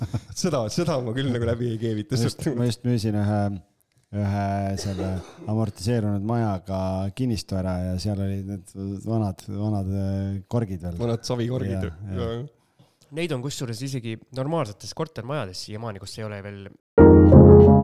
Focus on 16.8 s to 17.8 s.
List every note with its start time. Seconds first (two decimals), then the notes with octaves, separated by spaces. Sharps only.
16.98 F2 D#3 G#3 A#4
17.32 F#1 F2 C#3 G#3 C5
17.48 G#4
17.67 C#3 G#3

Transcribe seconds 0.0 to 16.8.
seda, seda ma küll nagu läbi ei keevita. ma just müüsin ühe, ühe selle amortiseerunud majaga kinnistu ära ja seal olid need vanad, vanad äh, korgid veel. vanad savikorgid. Neid on kusjuures isegi normaalsetes kortermajades siiamaani, kus ei ole veel,